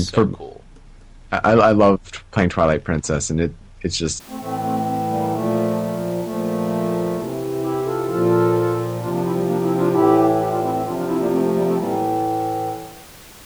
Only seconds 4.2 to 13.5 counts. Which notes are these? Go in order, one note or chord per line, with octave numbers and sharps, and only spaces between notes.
A3 C4
A2 E3 A3 C4
A3 C4
G3 A#3
A#2 F3 A3
A#2 F3 A3
C3 E3
E4 G4
F4 A4
A#2 F3 F4 A4
C3 F3 D4 F4
A#3 D4
C4 E4
G3 A#3
A#3 D4
C4 E4
D4 F4
A2 E3 E4 G4
E4 G4
D4 F4
C4 E4
C4 E4
C3 F3 D4 F4
D4 F4
C4 E4
A#3 D4
A3 C4
A3
G3 A#3
A3 C4
A2 E3 G3 A#3